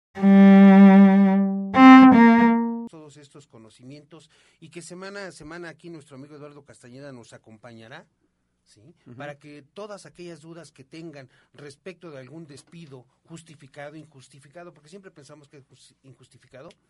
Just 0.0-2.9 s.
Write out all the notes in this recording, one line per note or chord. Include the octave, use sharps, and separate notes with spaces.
G3
C4
A#3